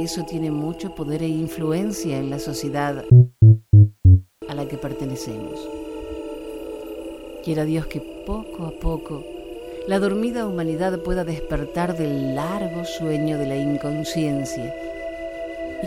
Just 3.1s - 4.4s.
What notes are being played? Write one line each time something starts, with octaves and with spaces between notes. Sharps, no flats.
B2
A2
G#2
F#2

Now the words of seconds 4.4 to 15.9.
a la que pertenecemos. Quiera Dios que poco a poco la dormida humanidad pueda despertar del largo sueño de la inconsciencia y